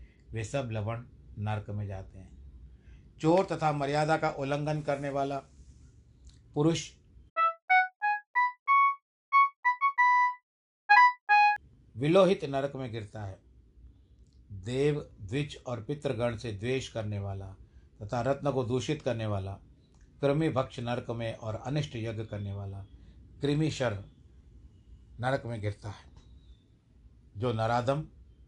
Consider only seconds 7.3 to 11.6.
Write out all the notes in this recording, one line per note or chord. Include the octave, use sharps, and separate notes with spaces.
E5
F#5
G#5
B5
C#6
C#6
B5
C#6
B5
G#5
B5
G#5